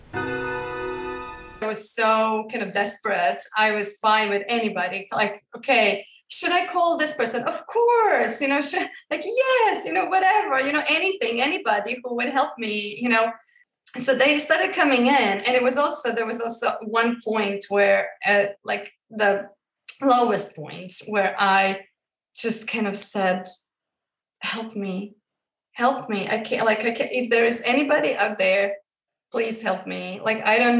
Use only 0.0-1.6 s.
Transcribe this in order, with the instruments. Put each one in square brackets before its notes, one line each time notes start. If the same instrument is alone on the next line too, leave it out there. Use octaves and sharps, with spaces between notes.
[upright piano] C2 F#6 [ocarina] F#4 [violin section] B4 [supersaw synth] A5 D#6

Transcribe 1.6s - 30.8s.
was so kind of desperate i was fine with anybody. Like okay should i call this person? Of course you know should, like yes you know whatever you know anything anybody who would help me you know. So they started coming in and it was also there was also one point where at like the lowest point where i just kind of said help me help me. I can't like i can't if there is anybody out there please help me. Like i don't